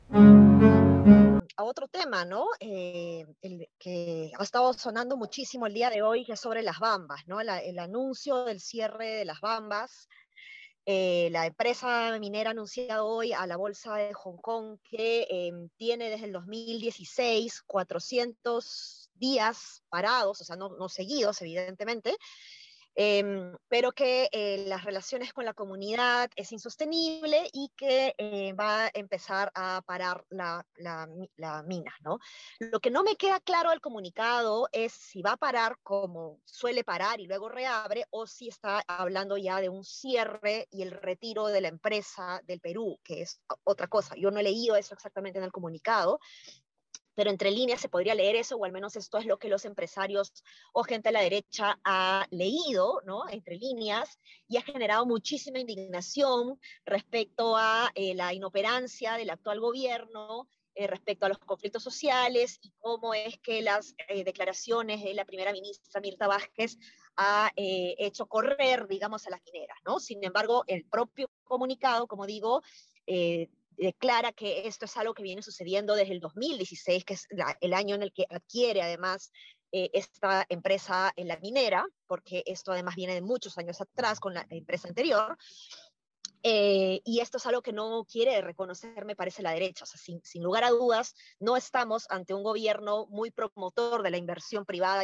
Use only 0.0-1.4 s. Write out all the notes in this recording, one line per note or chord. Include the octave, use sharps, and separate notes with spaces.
F#2 C#3 G#3
A3
D#2 C#3 G#3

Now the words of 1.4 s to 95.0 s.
otro tema, ¿no? Eh, el que ha estado sonando muchísimo el día de hoy, que es sobre las bambas, ¿no? El anuncio del cierre de las bambas. Eh, la empresa minera ha anunciado hoy a la bolsa de Hong Kong que eh, tiene desde el 2016 400 días parados, o sea, no seguidos, evidentemente, eh, pero que eh, las relaciones con la comunidad es insostenible y que eh, va a empezar a parar la, la, la, mina, ¿no? Lo que no me queda claro del comunicado es si va a parar como suele parar y luego reabre o si está hablando ya de un cierre y el retiro de la empresa del Perú, que es otra cosa. Yo no he leído eso exactamente en el comunicado, pero entre líneas se podría leer eso, o al menos esto es lo que los empresarios o gente a la derecha ha leído, ¿no? Entre líneas, y ha generado muchísima indignación respecto a eh, la inoperancia del actual gobierno, eh, respecto a los conflictos sociales y cómo es que las eh, declaraciones de la primera ministra Mirta Vázquez ha hecho correr, digamos, a las mineras, ¿no? Sin embargo, el propio comunicado, como digo, declara que esto es algo que viene sucediendo desde el 2016, que es el año en el que adquiere además eh, esta empresa en la minera, porque esto además viene de muchos años atrás con la empresa anterior. Eh, y esto es algo que no quiere reconocer, me parece, la derecha. Sin, lugar a dudas, no estamos ante un gobierno muy promotor de la inversión privada